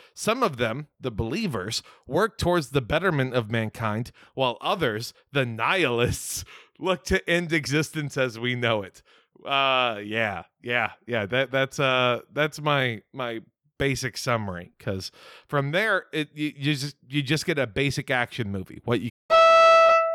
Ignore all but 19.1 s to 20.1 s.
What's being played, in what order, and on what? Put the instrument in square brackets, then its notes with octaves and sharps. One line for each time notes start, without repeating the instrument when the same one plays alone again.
[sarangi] E5